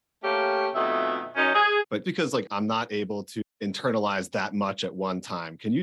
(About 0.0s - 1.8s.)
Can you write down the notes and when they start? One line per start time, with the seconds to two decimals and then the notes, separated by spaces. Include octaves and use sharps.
0.23 A3 A#3 C#4 G4
0.75 F2 B2 D#3 A3 E5
1.36 F#2 C#4 D#4
1.55 G#4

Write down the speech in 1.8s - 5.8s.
But because like I'm not able to internalize that much at one time, can you